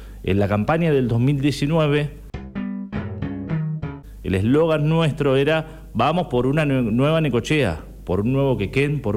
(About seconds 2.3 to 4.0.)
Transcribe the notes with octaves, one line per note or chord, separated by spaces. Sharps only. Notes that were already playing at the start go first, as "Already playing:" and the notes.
C2
G3 B3
F#2 A2 C3 G#3
C#2 G2 C#3 C#4
D2 D#3 F#3
D2 C#3